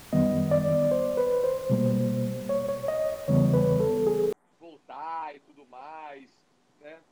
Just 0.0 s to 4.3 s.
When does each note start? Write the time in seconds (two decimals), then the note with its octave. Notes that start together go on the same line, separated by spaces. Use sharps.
0.13 F#2 D#3 G3 B3 D#5
0.51 D5
0.91 C5
1.17 B4
1.44 C5
1.70 B2 G3 A#3
2.49 C#5
2.69 C#5
2.88 D#5
3.28 E2 C#3 E3 G3 B3 C#5
3.54 B4
3.80 A4
4.07 G#4